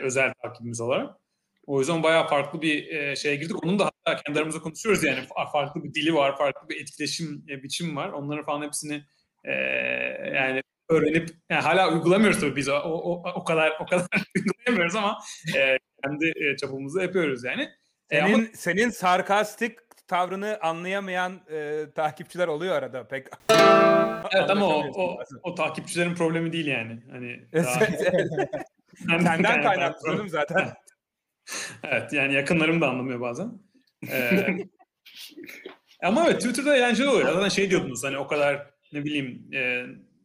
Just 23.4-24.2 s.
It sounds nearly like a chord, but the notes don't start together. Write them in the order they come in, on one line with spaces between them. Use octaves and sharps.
A3 E3 G3